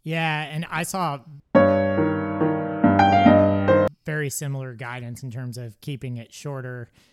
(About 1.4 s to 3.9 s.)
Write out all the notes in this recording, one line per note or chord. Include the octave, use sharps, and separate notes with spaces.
G2 C#5
D#3
D#3
G2
G5
F5
G2 D#5
D#3 C5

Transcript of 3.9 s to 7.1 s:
very similar guidance in terms of keeping it shorter